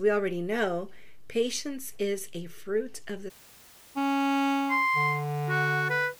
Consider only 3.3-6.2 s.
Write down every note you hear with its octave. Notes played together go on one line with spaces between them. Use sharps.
C#4
C6
D3
F#4
B4